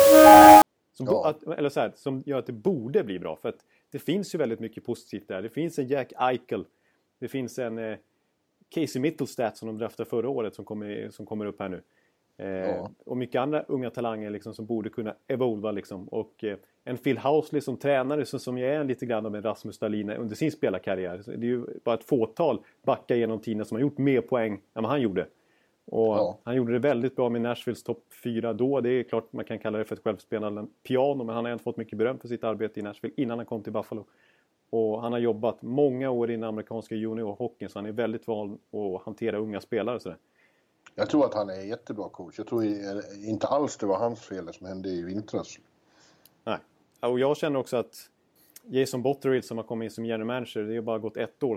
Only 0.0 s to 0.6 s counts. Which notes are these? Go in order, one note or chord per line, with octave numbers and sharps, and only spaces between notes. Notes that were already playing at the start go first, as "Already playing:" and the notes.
Already playing: C#5
D#4
G#5
F#5
G#5